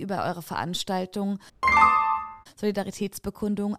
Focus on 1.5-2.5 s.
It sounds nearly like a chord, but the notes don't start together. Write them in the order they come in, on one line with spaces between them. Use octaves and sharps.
C6 C7 D6 A5 D#6